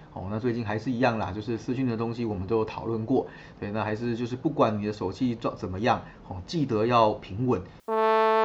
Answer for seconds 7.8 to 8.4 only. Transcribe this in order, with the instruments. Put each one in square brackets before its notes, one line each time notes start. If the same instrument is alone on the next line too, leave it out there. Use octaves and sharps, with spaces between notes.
[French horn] A3